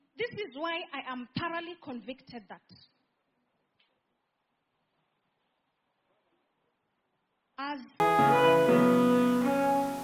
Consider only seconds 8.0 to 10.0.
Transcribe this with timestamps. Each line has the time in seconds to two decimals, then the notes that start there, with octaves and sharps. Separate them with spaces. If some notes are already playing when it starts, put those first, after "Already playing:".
Already playing: E3 G#4
8.19 C#3
8.30 B4
8.43 E3
8.68 C#3 F#3 B3
9.43 C#4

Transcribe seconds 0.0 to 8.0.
this is why I am thoroughly convicted that as